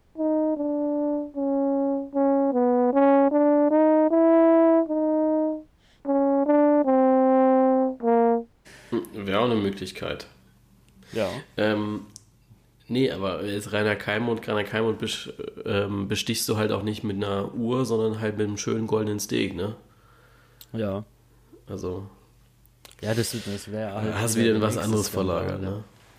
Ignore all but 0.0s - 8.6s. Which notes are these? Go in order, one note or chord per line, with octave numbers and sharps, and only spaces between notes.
D#4
D4
C#4
C#4
B3
C#4
D4
D#4
E4
D#4
C#4
D4
C4
A#3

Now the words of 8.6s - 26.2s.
Hm, wäre auch eine Möglichkeit. Ja. Ähm, nee, aber jetzt Rainer Keimund, Rainer Keimund ähm, bestichst du halt auch nicht mit einer Uhr, sondern halt mit einem schönen goldenen Steak, ne? Ja. Also, ja, das, das wäre halt. Hast wieder was anderes verlagert, ne?